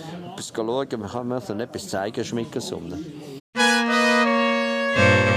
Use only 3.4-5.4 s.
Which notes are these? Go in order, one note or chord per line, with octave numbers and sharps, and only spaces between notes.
A#3 B4 G#5
B4 D#5
C#5
G2 A#2 C5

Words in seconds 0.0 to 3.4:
etwas schauen. Wir können dann etwas zeigen, schmecken.